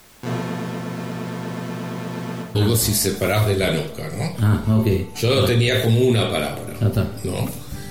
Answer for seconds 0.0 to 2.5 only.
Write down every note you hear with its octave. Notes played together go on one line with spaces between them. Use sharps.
B2 F3 A3